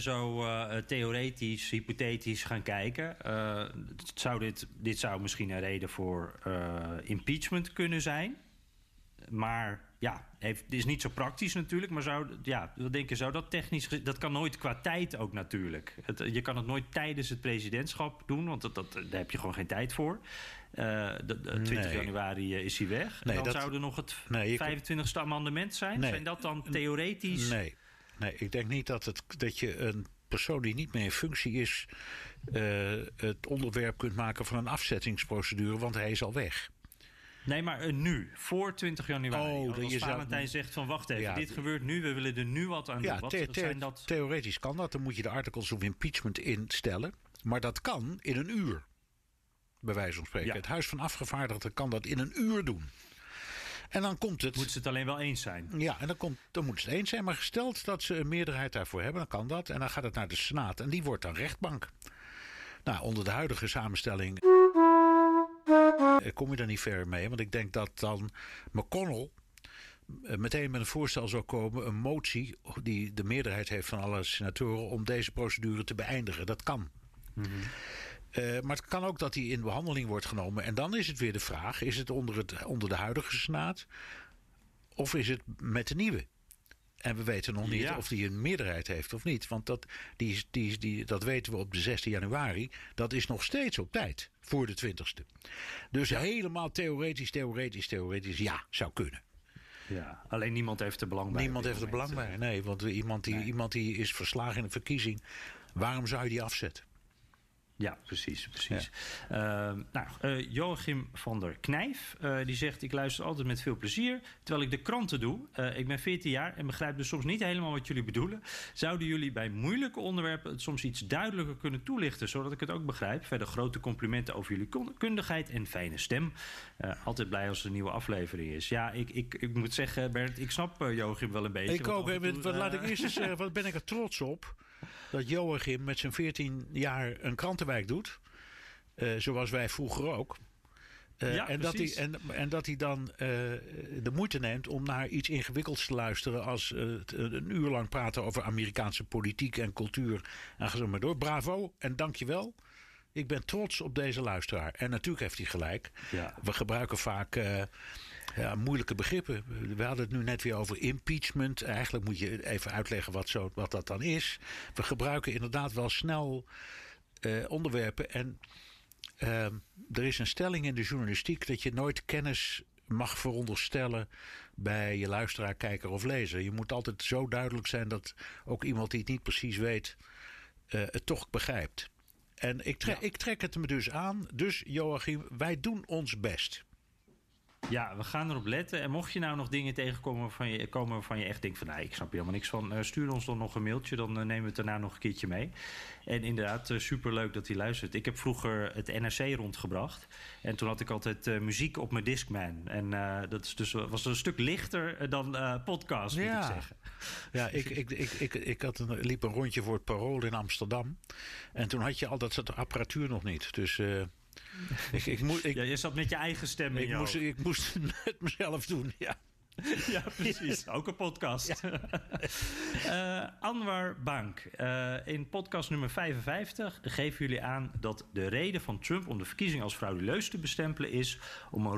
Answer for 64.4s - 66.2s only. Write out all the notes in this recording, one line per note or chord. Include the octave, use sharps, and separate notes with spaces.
F#4
E4
D#4
C#4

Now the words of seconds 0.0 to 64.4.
zo uh, theoretisch, hypothetisch gaan kijken... Uh, zou dit, dit zou misschien een reden voor impeachment kunnen zijn... maar ja, heeft, is niet zo praktisch natuurlijk. Maar zou, ja, wat denk je, zou dat technisch... Dat kan nooit qua tijd ook natuurlijk. Het, je kan het nooit tijdens het presidentschap doen. Want dat, dat, daar heb je gewoon geen tijd voor. Uh, de, 20 nee. januari is hij weg. Nee, en dan dat, zou er nog het nee, 25e amendement zijn. Zijn dat dan theoretisch... Nee. Nee, ik denk niet dat, het, dat je een persoon die niet meer in functie is... Uh, het onderwerp kunt maken van een afzettingsprocedure... want hij is al weg. Nee, maar uh, nu, voor 20 januari. Oh, als Valentijn zou... zegt van wacht even, ja, dit gebeurt nu, we willen er nu wat aan ja, doen. Wat zijn dat... Theoretisch kan dat, dan moet je de articles of impeachment instellen. Maar dat kan in een uur, bij wijze van spreken. Ja. Het Huis van Afgevaardigden kan dat in een uur doen. En dan komt het. Moeten ze het alleen wel eens zijn? Ja, en dan, komt, dan moeten ze het eens zijn. Maar gesteld dat ze een meerderheid daarvoor hebben, dan kan dat. En dan gaat het naar de Senaat. En die wordt dan rechtbank. Nou, onder de huidige samenstelling